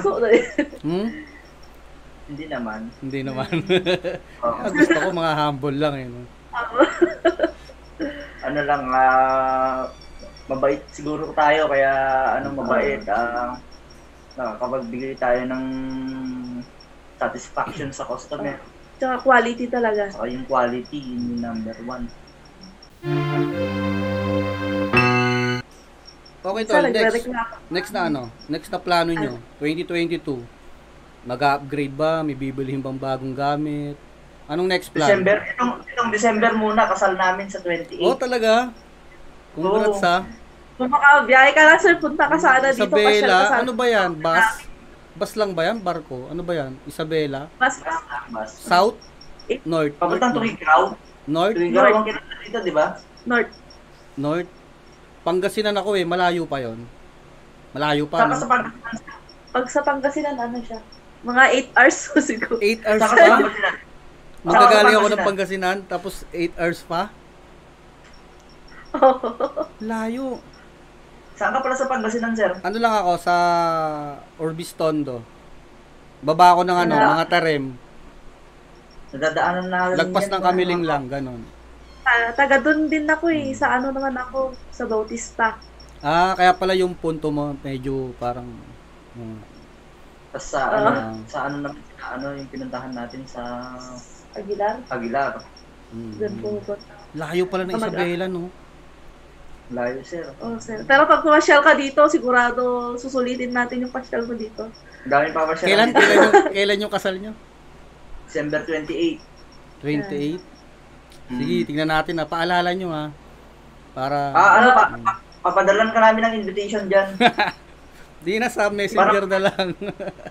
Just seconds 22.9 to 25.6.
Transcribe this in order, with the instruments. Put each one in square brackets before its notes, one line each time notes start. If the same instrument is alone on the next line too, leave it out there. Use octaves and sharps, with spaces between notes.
[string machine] D3 F4
G2 C5
[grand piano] B2 E7 [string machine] F#6 C7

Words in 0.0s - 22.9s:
suso. Hmm? Hindi naman. Hindi naman. Oo. Ah, Gusto ko mga humble lang eh. No? ano lang, ah, mabait siguro tayo, kaya ano, mabait. ah nakakapagbigay tayo ng satisfaction sa customer. Tsaka quality talaga. Saka yung quality, yun yung number one.